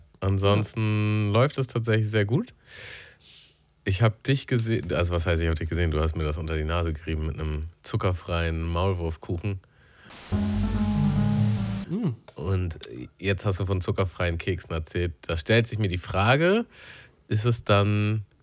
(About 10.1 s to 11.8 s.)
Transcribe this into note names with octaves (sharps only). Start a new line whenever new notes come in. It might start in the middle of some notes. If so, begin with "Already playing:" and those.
F#2 G#3
G1
A3
G1 G#3
D3
G3
A2 G#3
A2
A1 G3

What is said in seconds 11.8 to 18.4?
Und jetzt hast du von zuckerfreien Keksen erzählt. Da stellt sich mir die Frage, ist es dann